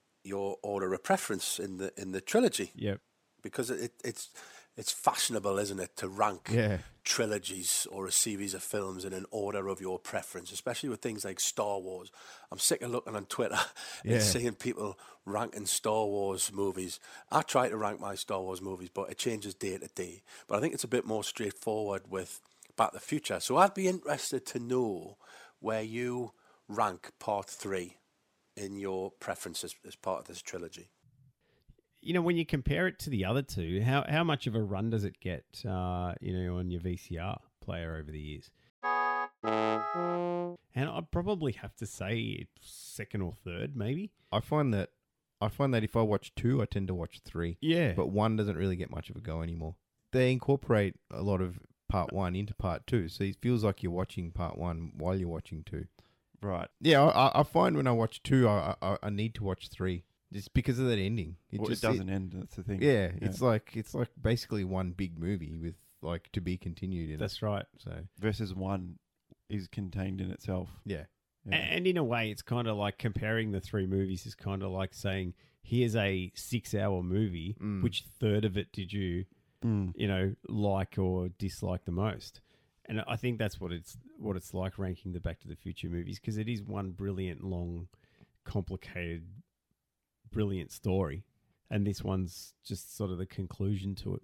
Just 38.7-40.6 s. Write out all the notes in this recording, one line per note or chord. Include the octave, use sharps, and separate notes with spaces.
B3 G#4 C#5
A2 G#4 E5
F3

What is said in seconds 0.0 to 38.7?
your order of preference in the in the trilogy. yep. because it, it's it's fashionable, isn't it, to rank Yeah. trilogies or a series of films in an order of your preference, especially with things like Star Wars. I'm sick of looking on Twitter Yeah. and seeing people ranking Star Wars movies. I try to rank my Star Wars movies, but it changes day to day. But I think it's a bit more straightforward with Back to the Future. So I'd be interested to know where you rank part three in your preferences as part of this trilogy? You know, when you compare it to the other two, how how much of a run does it get? Uh, you know, on your VCR player over the years,